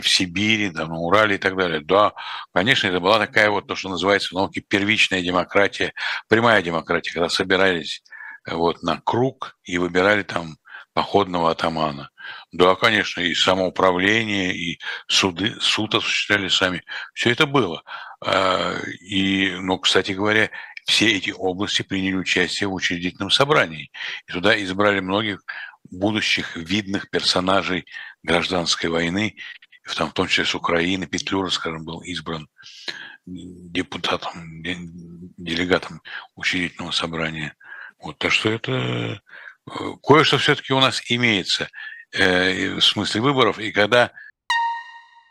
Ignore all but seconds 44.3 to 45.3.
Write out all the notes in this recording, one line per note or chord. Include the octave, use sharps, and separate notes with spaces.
A#5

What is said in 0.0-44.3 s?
в Сибири, да, на Урале и так далее. Да, конечно, это была такая вот то, что называется в науке первичная демократия, прямая демократия, когда собирались э, вот на круг и выбирали там походного атамана. Да, конечно, и самоуправление, и суды, суд осуществляли сами. Все это было. А, и, ну, кстати говоря, все эти области приняли участие в учредительном собрании. И туда избрали многих будущих видных персонажей гражданской войны, в том, в том числе с Украины. Петлюра, скажем, был избран депутатом, делегатом учредительного собрания. Вот, так что это э, кое-что все-таки у нас имеется э, в смысле выборов, и когда